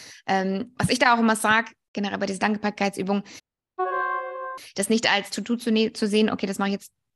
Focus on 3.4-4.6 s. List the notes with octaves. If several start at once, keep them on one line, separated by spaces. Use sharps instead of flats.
F#4
C#5
C5